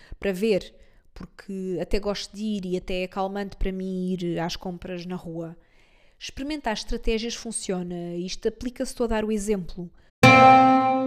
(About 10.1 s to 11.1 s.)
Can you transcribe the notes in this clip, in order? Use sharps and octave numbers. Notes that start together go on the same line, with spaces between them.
C4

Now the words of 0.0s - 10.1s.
para ver, porque até gosto de ir e até é calmante para mim ir às compras na rua. Experimentar estratégias funciona. Isto aplica-se a dar o exemplo